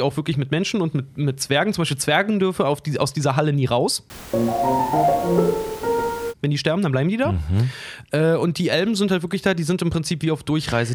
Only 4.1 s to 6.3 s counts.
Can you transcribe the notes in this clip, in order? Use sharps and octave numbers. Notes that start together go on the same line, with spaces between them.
A#2 C#5
F5
C3 A#5
A5
D#3 F5
C#5
F3 A#4
A4
C4 A#4
A#4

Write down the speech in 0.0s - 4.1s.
auch wirklich mit Menschen und mit, mit Zwergen, zum Beispiel Zwergen dürfen auf die, aus dieser Halle nie raus.